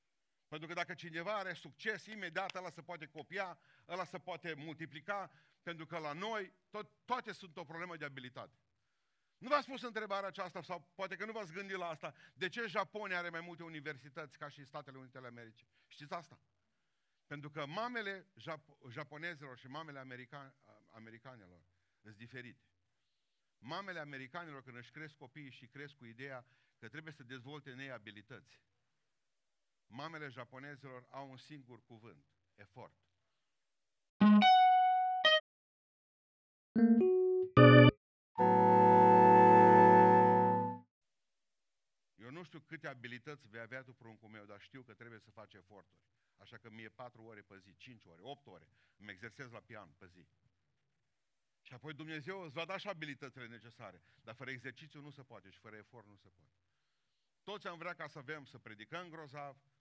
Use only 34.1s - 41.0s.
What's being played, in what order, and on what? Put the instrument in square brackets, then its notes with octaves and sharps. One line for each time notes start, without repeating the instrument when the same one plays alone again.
[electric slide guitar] G#3
F#5
D#5
[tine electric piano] A3 A#3
F#4
[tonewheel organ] B2 D4 D5 [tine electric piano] G#4 C5 D#6
[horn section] A2 F#3 B3 A5